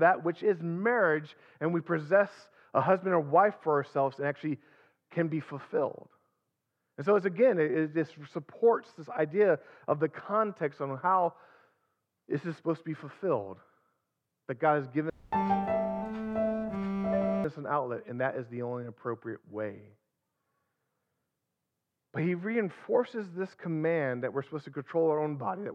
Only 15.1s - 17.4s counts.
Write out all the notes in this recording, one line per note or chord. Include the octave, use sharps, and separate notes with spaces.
G3 A5
G5
G3 E5
A3
E5
G3
E5
D5
E5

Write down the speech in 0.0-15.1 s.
that, which is marriage, and we possess a husband or wife for ourselves and actually can be fulfilled. And so, it's again, it, it just supports this idea of the context on how this is supposed to be fulfilled. That God has given